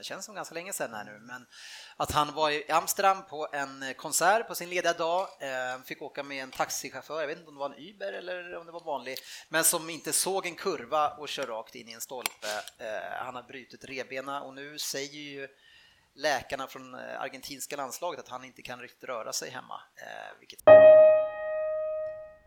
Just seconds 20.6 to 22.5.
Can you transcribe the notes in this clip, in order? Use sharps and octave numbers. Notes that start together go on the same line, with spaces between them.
D#5 G#5